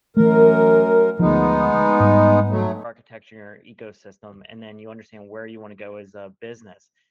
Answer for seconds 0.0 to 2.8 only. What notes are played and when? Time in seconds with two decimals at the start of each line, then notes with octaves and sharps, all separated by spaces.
0.17 F#2 E3 A3 A#4
1.19 D2 F3 G#3 B3 D#4
2.00 G#2 G3
2.49 F#3 A3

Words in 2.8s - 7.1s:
architecture, your ecosystem, and then you understand where you want to go as a business,